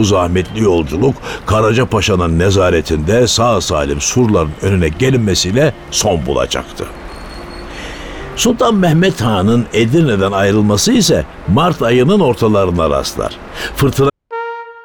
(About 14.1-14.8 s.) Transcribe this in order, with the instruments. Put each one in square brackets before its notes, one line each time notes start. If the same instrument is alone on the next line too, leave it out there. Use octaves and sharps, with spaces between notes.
[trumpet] A#4